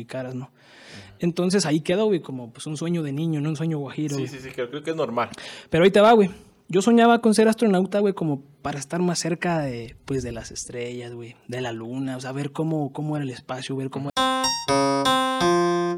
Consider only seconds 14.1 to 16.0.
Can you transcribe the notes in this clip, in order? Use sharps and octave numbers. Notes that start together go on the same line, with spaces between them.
C4
A#5
C#3
C4
F3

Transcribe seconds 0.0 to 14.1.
caras, ¿no? Entonces ahí quedó, güey, como pues un sueño de niño, no un sueño guajiro. Sí, sí, sí, creo, que es normal. Pero ahí te va, güey. Yo soñaba con ser astronauta, güey, como para estar más cerca de, pues, de las estrellas, güey, de la luna, o sea, ver cómo, cómo era el espacio, ver cómo